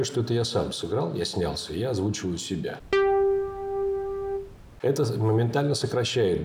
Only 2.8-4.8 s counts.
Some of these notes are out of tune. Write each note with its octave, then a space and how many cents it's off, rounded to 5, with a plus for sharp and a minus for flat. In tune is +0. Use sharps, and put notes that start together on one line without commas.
G4 +5